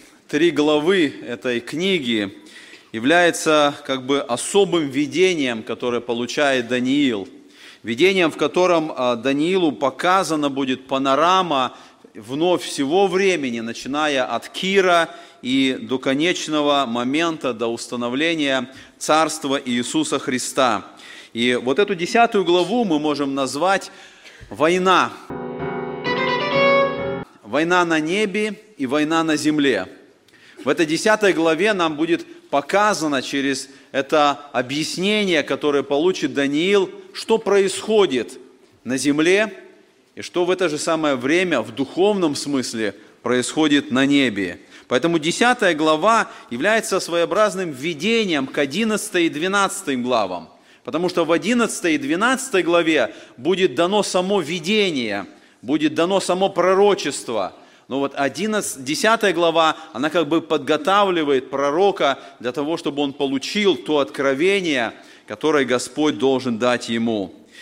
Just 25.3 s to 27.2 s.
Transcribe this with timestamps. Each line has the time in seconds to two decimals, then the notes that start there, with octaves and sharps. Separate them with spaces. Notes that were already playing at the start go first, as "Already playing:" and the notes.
Already playing: D#2 C#3 F#3 B3
25.59 D#2 C#3 F#3 B3
26.06 D#2 C#3 F#3 B3 B4
26.18 C5
26.29 B4
26.41 D5
26.52 D#2 C#3 F#3 B3 C#5
26.98 F1 C3